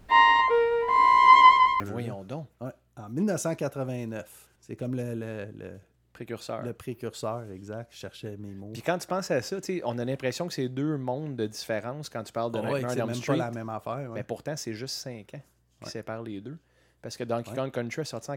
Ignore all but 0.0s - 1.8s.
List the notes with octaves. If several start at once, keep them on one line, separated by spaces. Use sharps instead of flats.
A#5 C6
A#4
B5 C6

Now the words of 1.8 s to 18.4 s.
jeu-là. voyons donc. Ouais, en 1989. C'est comme le, le, le, Précurseur. le précurseur, exact. Je cherchais mes mots. Puis quand tu penses à ça, on a l'impression que c'est deux mondes de différence quand tu parles de Ah ouais, c'est même Street. pas la même affaire. ouais. Mais pourtant, c'est juste 5 ans qui Ouais. séparent les deux. Parce que Donkey. Kong Country est sorti en